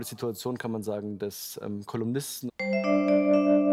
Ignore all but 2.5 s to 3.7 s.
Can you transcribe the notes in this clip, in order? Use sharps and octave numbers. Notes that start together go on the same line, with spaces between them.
G3 C5
E5
D4 D5
D4 D5
D4 E5